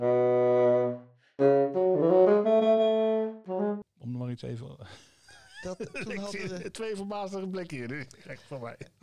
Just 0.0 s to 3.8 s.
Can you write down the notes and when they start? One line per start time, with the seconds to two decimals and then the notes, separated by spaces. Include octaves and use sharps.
0.01 B2
1.39 C#3
1.75 F#3
1.95 D3
2.02 E3
2.10 F#3
2.27 G#3
2.45 A3
2.62 A3
2.79 A3
3.48 F#3
3.59 G#3